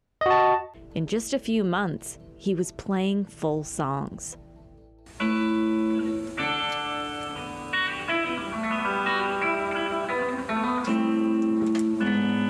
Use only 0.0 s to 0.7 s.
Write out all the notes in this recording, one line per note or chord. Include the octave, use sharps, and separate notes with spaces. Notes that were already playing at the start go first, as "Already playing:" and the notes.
F#4 D#5 A5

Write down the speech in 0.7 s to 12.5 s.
in just a few months, he was playing full songs.